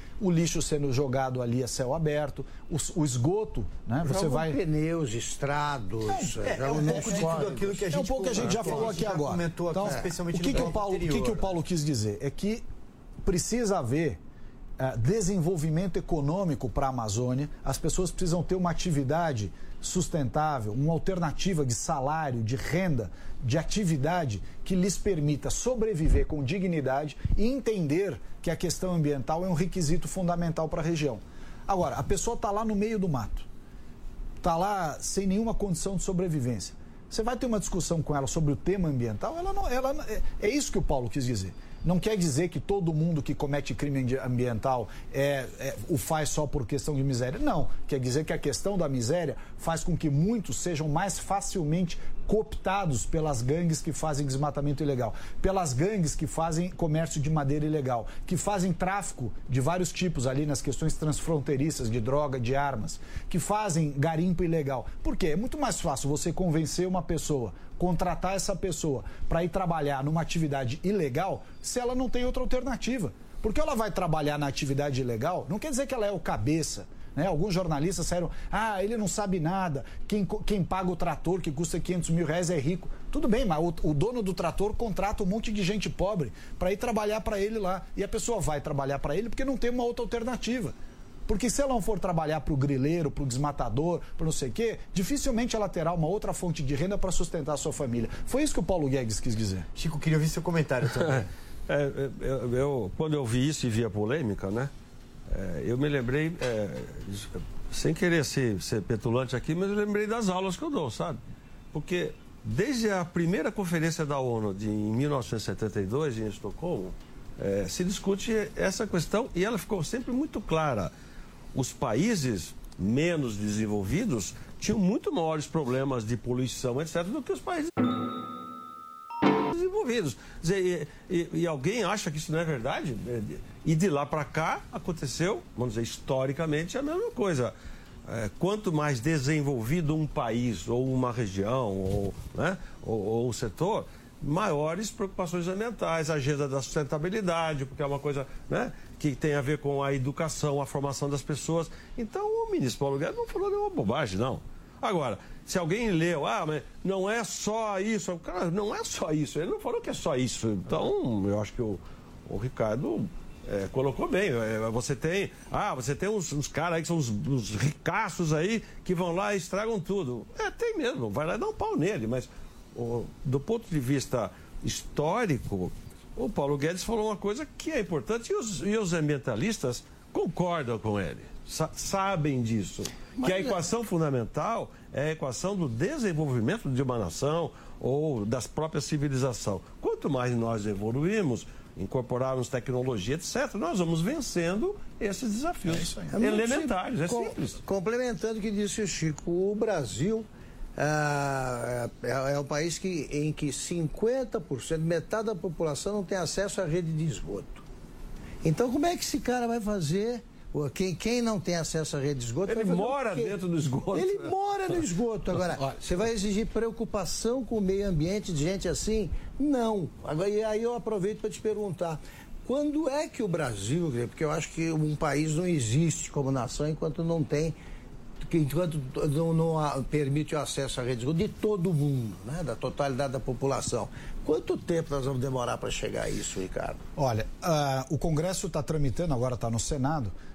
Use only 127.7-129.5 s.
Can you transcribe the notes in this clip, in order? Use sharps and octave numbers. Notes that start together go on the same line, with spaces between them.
A2 F#3 B3 E6
D#6
E6
A#5
D3 G3 C4 F4 A4 B5